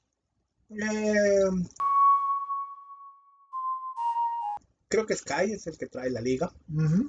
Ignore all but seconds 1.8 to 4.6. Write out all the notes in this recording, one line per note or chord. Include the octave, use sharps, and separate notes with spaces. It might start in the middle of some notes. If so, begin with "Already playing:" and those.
Already playing: C#6
C6
A#5
G#5